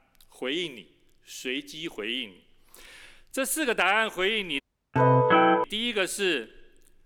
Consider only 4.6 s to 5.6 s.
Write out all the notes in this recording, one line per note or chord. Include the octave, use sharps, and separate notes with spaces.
C3 A4 B4 D#5
F#3 E4 G5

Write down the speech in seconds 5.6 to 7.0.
第一个是